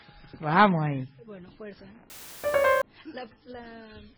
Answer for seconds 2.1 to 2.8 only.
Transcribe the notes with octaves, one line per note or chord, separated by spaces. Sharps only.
D5
C#5
C5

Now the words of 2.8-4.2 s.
La, la,